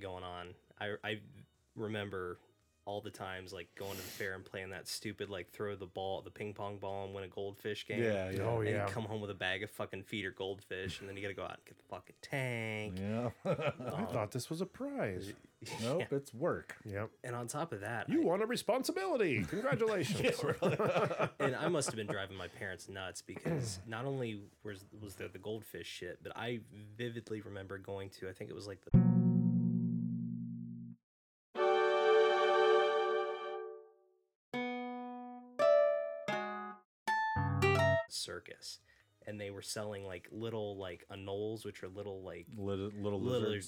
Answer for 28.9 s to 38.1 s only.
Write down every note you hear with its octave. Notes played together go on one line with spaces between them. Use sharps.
B2 F3 F#3 A#3
F#4 A4 D5 G5
B3
D5 E5
G#3 F#4
A5
G2 C#3
G4
E5 A#5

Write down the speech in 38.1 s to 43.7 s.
circus, and they were selling like little like anoles, which are little like Little, little lizards,